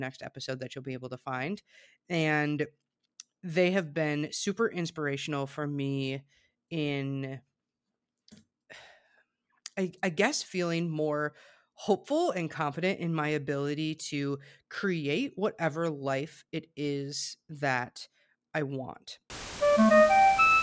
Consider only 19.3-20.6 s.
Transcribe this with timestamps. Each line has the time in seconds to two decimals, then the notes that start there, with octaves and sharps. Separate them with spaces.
19.62 D5
19.78 A3
19.91 D#5
20.10 G5
20.39 E6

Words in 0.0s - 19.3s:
next episode that you'll be able to find. And they have been super inspirational for me in I, I guess feeling more hopeful and confident in my ability to create whatever life it is that I want.